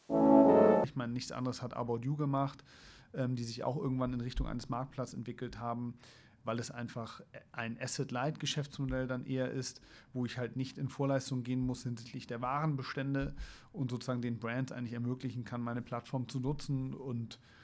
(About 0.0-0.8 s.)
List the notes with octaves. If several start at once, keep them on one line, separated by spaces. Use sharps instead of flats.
D2 E3 A3 C#4
D#2 G#2 F#3 G#3 A3 A4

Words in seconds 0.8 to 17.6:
Ich meine, nichts anderes hat About You gemacht, ähm, die sich auch irgendwann in Richtung eines Marktplatzes entwickelt haben weil es einfach ein Asset-Light-Geschäftsmodell dann eher ist, wo ich halt nicht in Vorleistung gehen muss hinsichtlich der Warenbestände und sozusagen den Brands eigentlich ermöglichen kann, meine Plattform zu nutzen und